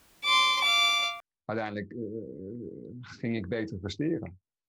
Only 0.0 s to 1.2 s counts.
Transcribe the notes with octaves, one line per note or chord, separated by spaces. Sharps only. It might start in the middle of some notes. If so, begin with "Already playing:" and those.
C6 D6
F5 D6